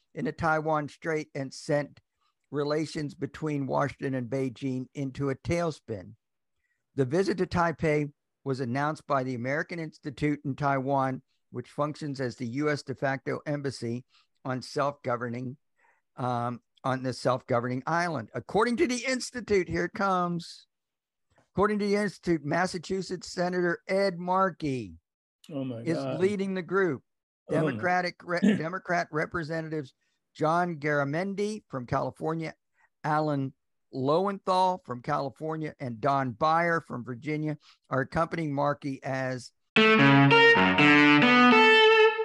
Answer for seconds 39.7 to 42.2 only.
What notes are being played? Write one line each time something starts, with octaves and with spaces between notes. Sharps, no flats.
A3
C#3
A#4
F#2
D3
B3
A4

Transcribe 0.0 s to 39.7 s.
in the Taiwan Strait and sent relations between Washington and Beijing into a tailspin. The visit to Taipei was announced by the American Institute in Taiwan, which functions as the U.S. de facto embassy on self-governing um, on the self-governing island. According to the institute, here it comes. According to the institute, Massachusetts Senator Ed Markey Oh my is leading the group. Oh. Democratic re- Democrat representatives John Garamendi from California, Alan Lowenthal from California, and Don Beyer from Virginia are accompanying Markey as